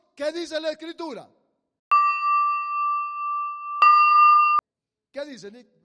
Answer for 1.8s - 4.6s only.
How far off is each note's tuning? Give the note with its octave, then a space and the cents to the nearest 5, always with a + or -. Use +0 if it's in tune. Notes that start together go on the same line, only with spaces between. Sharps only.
D6 -5
D6 +40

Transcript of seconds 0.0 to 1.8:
¿Qué dice la escritura?